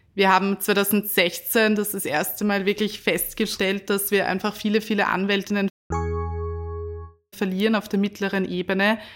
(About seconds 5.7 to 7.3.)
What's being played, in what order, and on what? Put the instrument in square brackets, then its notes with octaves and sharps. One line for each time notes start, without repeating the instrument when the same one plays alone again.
[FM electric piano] E2 G#4 C#6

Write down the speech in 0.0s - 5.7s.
Wir haben 2016 das, das erste Mal wirklich festgestellt, dass wir einfach viele, viele Anwältinnen